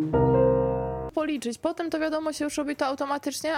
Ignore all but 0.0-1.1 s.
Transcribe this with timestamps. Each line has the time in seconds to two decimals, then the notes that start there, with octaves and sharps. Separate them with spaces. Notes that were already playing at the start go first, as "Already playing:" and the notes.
Already playing: D#3
0.13 C2 A#4
0.34 C5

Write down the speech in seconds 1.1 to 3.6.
policzyć. Potem to wiadomo się już robi to automatycznie,